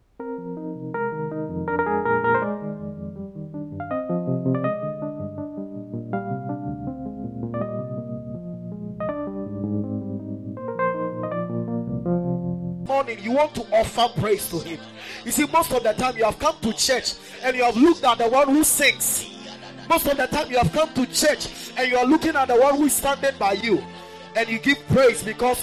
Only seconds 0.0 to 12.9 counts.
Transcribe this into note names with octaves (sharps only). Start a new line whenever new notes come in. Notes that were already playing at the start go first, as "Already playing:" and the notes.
C4 A#4
F3
D#4
C3
G#3 A#4
D#3
D#4
F2
D4 A#4
A#4
G#3 G#4
A#2 A#4
A#2 A#4
C5
G#3 D5
D#3
F2
F2
G3
D#3
D4
G2
F5
C4 D#5
F3
C3
C3
D5
G#3 D#5
D3
D4
G2
D4
G3
A#2
A#2
G3 F5
C3
D4
D2
C4
G#3
A#2
A#2
D5
G3 D#5
C3
A#3
D2
F3
A#2
G#3
C2
D#5
D4 D5
G3
G#2
G#2
C4
G3
D#4
A#2
A#3 C5
A#4
F3 C5
D#4
A#2
D#5
F3 D5
A#2
A#3
C2
F3
C3
F2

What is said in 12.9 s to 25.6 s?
morning you want to offer praise to him. You see, most of the time you have come to church and you have looked at the one who sings. Most of the time you have come to church and you are looking at the one who is standing by you. And you give praise because